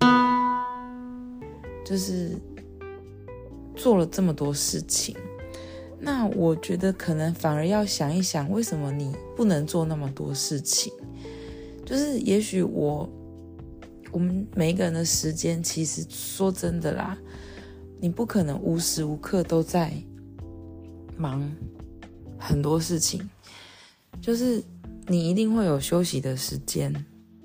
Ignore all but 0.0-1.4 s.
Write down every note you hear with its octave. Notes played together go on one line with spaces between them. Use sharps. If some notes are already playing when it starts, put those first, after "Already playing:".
B3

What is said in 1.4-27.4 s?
就是做了这么多事情？那我觉得可能反而要想一想，为什么你不能做那么多事情？就是也许我我们每一个人的时间，其实说真的啦。你不可能无时无刻都在忙很多事情，就是你一定会有休息的时间，